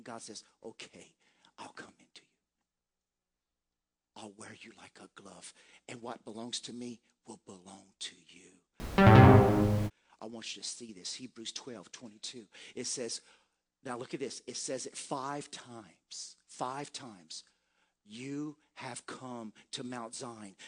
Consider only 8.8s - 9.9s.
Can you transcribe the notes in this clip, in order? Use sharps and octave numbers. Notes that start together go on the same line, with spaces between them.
G3
A2
C3
G#2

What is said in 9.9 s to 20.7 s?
I want you to see this. Hebrews 12, 22. It says, now look at this. It says it five times. Five times. You have come to Mount Zion.